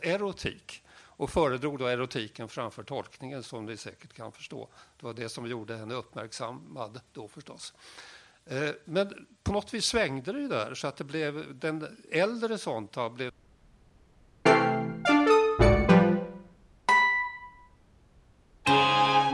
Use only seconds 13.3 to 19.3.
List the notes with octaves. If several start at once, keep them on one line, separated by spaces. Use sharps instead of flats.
C3 E3 A3 G5 F6 C7
D4 D5 F5
A4 D#6
G#1 C#2 A2 F#4 D5 C#7
F3 G3 B4
B5
C#3 G#4 C5 G#5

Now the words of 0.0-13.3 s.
erotik och föredrog då erotiken framför tolkningen som ni säkert kan förstå. Det var det som gjorde henne uppmärksammad då förstås. Eh, men på något vis svängde det där så att det blev den äldre Sontag blev